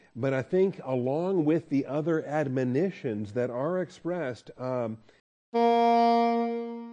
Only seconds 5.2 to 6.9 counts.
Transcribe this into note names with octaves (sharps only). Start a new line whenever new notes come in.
A#3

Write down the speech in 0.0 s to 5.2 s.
but I think along with the other admonitions that are expressed um,